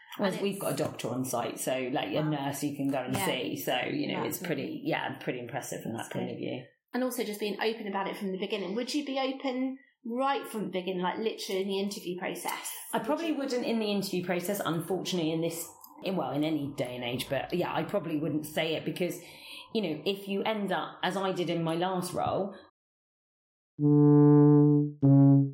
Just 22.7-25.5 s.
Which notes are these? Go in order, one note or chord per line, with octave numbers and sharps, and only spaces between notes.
D3
C#3